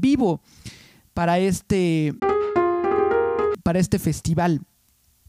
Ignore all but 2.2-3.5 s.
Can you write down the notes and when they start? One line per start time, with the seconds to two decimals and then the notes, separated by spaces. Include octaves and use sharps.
2.22 G4
2.29 G#4
2.56 F4
2.84 G4
2.91 G#4
2.98 G4
3.11 A#4
3.39 G#4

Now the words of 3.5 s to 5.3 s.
para este festival.